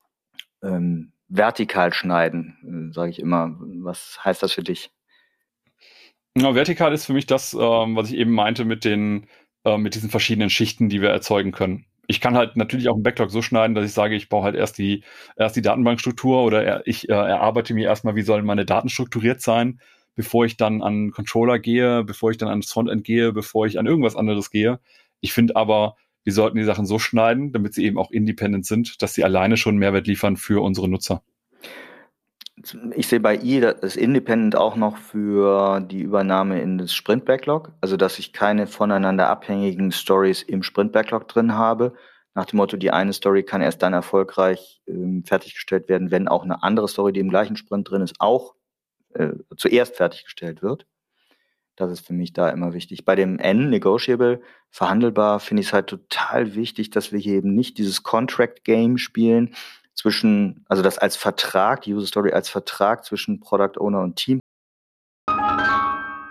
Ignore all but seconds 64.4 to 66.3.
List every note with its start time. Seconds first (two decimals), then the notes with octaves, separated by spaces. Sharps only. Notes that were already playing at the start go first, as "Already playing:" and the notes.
65.28 D#6
65.38 G#5
65.48 E6
65.58 G6
65.69 C#6